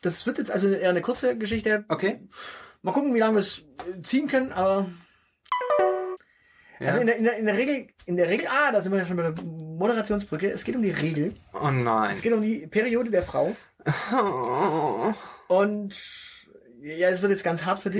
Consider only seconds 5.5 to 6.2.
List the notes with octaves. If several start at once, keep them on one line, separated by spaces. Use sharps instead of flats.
B5
B4
D5
F#4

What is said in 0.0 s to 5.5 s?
Das wird jetzt also eher eine kurze Geschichte. Okay. Mal gucken, wie lange wir es äh, ziehen können, aber